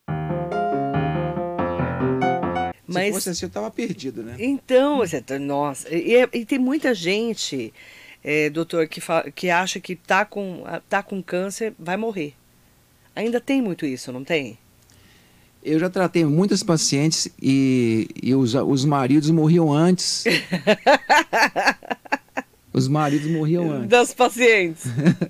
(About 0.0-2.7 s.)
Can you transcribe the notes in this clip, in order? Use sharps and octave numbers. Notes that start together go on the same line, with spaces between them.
D#2
F3
G#3 F5
C#3
D#2
F3
F3
F2
F1
C3
F3 F#5
F2
F#5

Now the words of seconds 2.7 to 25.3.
Mas, Se fosse assim, eu estava perdido, né? Então, você, tá, nossa, e, e, tem muita gente, é, doutor, que, fala, que acha que tá com, tá com câncer, vai morrer. Ainda tem muito isso, não tem? Eu já tratei muitas pacientes e, e os, os maridos morriam antes. os maridos morriam antes. Das pacientes.